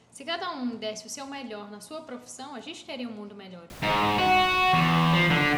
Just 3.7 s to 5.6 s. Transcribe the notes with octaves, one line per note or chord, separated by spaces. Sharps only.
G#2
F#4
E2
F3
D3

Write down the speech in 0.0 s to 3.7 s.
Se cada um desse o seu melhor na sua profissão, a gente teria um mundo melhor.